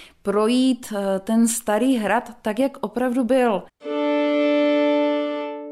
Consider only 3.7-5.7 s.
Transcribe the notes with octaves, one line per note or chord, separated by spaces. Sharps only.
D4 A4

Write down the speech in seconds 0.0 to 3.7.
projít eh, ten starý hrad tak, jak opravdu byl.